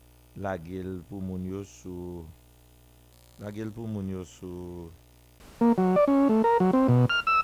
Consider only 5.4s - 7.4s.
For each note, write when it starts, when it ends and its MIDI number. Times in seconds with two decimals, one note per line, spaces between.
5.61 5.72 58
5.78 5.96 54
5.96 6.05 74
6.08 6.28 61
6.29 6.42 57
6.44 6.58 70
6.60 6.71 54
6.73 6.87 60
6.88 7.05 47
7.10 7.20 89
7.27 7.41 88